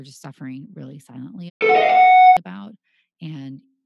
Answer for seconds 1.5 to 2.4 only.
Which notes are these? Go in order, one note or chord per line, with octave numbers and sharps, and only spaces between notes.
A4
F#5
D#5
F5
F#5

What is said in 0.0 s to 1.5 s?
just suffering really silently